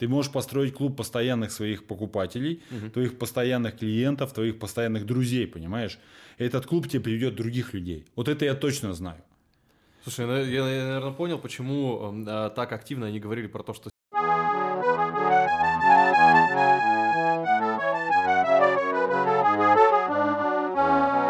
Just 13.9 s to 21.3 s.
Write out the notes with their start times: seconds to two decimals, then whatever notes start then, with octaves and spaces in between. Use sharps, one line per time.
14.14 E2 G#4
14.47 D3 F#3
14.80 E2 B4
14.97 G#4
15.13 D3 F#3 G#4
15.30 F#5
15.47 E2 G#5
15.62 A5
15.79 C#3 F#3 A5
15.89 G#5
15.96 A5
16.12 E2 G#5
16.34 A5
16.46 C#3 F#3
16.56 G#5
16.78 A2
17.11 E3
17.44 A2 F#5
17.60 A4
17.77 E3 C#5
17.93 A5
18.10 F#2 G#5
18.27 F#5
18.43 C#3 F#3 E5
18.60 D5
18.76 F#2 C#5
18.93 B4
19.09 C#3 F#3 B4
19.26 A4
19.42 G#2 G#4
19.58 G#4
19.75 F#3 A4
19.91 G#4
20.08 G#2 D4
20.41 F#3
20.74 E2 C#4
21.07 B2 F#3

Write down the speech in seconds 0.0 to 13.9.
Ты можешь построить клуб постоянных своих покупателей, угу. твоих постоянных клиентов, твоих постоянных друзей, понимаешь? Этот клуб тебе приведет других людей. Вот это я точно знаю. Слушай, ну, я, я, наверное, понял, почему э, так активно они говорили про то, что